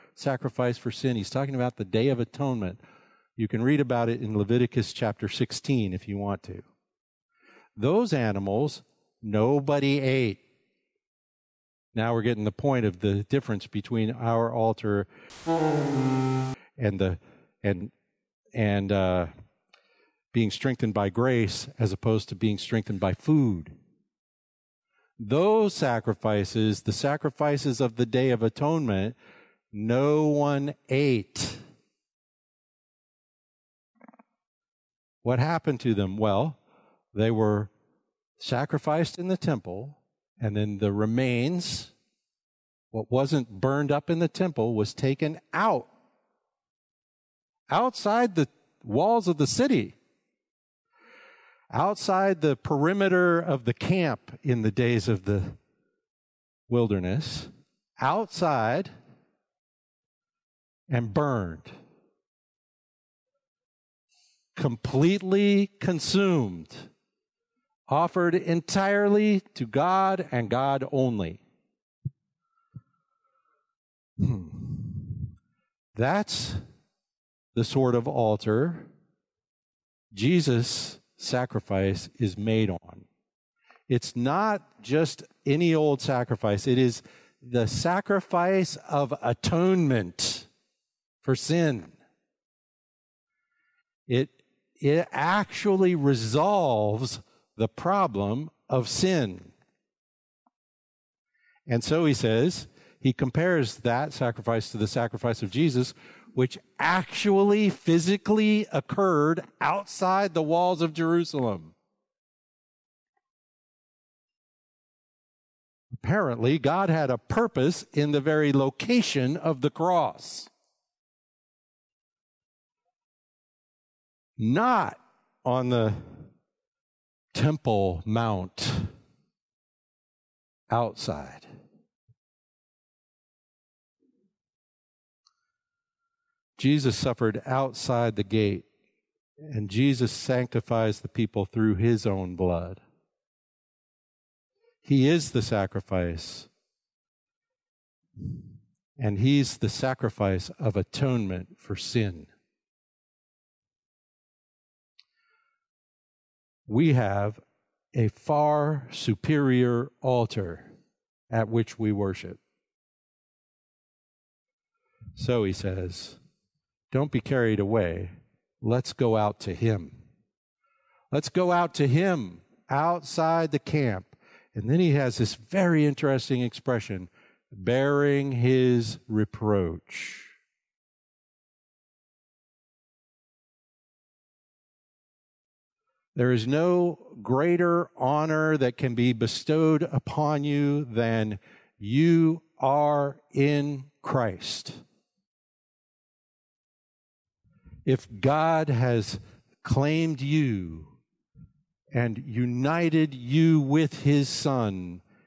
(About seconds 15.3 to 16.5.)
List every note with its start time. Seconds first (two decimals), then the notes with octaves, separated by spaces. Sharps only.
15.47 E3
15.58 D#3
15.70 D3
15.82 C#3
15.93 C3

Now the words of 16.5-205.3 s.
and the and and uh, being strengthened by grace as opposed to being strengthened by food. Those sacrifices, the sacrifices of the Day of Atonement, no one ate. What happened to them? Well, they were sacrificed in the temple, and then the remains, what wasn't burned up in the temple, was taken out, outside the walls of the city, outside the perimeter of the camp in the days of the wilderness, outside and burned. Completely consumed. Offered entirely to God and God only. Hmm. That's the sort of altar Jesus' sacrifice is made on. It's not just any old sacrifice, it is the sacrifice of atonement for sin. It, it actually resolves the problem of sin. And so he says, he compares that sacrifice to the sacrifice of Jesus, which actually physically occurred outside the walls of Jerusalem. Apparently, God had a purpose in the very location of the cross. Not on the Temple Mount outside. Jesus suffered outside the gate, and Jesus sanctifies the people through his own blood. He is the sacrifice, and he's the sacrifice of atonement for sin. We have a far superior altar at which we worship. So he says, Don't be carried away. Let's go out to him. Let's go out to him outside the camp. And then he has this very interesting expression bearing his reproach. There is no greater honor that can be bestowed upon you than you are in Christ. If God has claimed you and united you with his Son